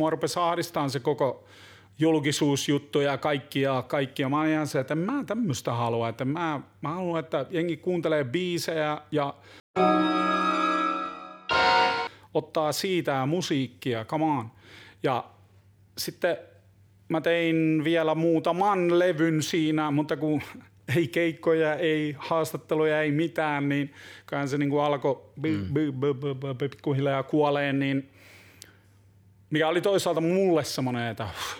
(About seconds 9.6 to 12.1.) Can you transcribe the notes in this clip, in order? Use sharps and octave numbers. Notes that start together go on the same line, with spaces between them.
D#3 F#3 C#4 D#4 E4 D#6
F#2 C4 A#4 F#5 C6 F6